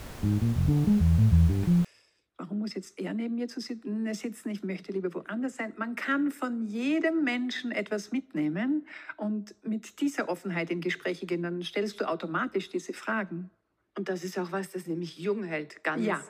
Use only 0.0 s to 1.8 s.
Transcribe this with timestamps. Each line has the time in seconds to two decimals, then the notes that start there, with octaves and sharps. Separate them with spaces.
0.23 G#2
0.42 A#2
0.56 F1
0.68 D3
0.87 G#3
1.00 E2
1.18 A2
1.32 E2
1.49 G2
1.67 F3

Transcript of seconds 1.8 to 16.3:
warum muss jetzt er neben mir zu sitzen? Ich möchte lieber woanders sein. Man kann von jedem Menschen etwas mitnehmen und mit dieser Offenheit in Gespräche gehen, dann stellst du automatisch diese Fragen. Und das ist auch was, das nämlich jung hält, ganz ja.